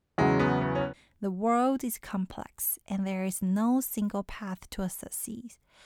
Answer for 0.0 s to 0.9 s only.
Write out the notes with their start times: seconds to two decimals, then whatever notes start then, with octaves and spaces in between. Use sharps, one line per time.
0.18 E2 C#3 F#3 G#3
0.39 B3
0.61 B3
0.75 C#4